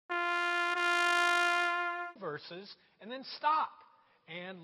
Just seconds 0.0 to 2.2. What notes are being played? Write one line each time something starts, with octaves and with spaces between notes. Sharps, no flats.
F4
F4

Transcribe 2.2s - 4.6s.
verses and then stop and